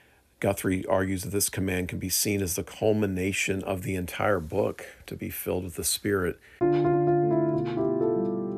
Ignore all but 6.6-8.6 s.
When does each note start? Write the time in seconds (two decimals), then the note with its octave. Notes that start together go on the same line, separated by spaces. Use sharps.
6.61 D3 F4
6.85 F4
6.92 D3
7.07 F4
7.23 A3
7.31 E4
7.53 B2 F4
7.77 E4 G4
7.85 B2
8.00 F4 A4
8.16 G3